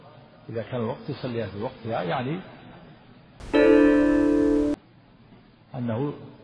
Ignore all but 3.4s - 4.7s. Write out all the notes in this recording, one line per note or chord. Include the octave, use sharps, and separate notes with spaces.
D4 E4 A4 C5 D5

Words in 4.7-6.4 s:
أنه